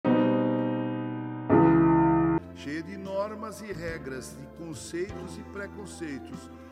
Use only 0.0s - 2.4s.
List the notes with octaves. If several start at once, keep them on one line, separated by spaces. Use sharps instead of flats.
B2 G3 C4 D#4
C#2 C#3 E3